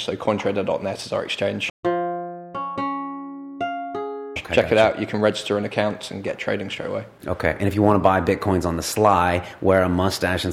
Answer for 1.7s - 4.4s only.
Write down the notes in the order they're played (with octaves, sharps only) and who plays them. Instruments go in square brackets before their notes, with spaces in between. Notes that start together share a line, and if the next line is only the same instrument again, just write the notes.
[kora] F3
C#4
C#4
F5
G#4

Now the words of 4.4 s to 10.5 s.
Okay, Check it out. You can register an account and get trading straight away. Okay, and if you want to buy bitcoins on the sly, wear a mustache and